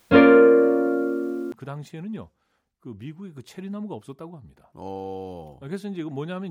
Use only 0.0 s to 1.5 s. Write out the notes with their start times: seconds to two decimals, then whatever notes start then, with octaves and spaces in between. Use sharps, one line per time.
0.11 A#3 C#4 F4 A#4 D5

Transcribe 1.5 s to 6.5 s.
그 당시에는요. 그 미국에 그 체리나무가 없었다고 합니다. 어. 그래서 이제 뭐냐면